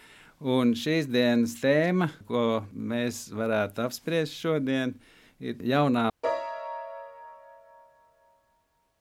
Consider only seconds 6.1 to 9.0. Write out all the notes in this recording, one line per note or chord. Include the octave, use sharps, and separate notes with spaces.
A#4 C#5 D#5 E5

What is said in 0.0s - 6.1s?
Un šīs dienas tēma, ko mēs varētu apspriest šodien, ir jaunā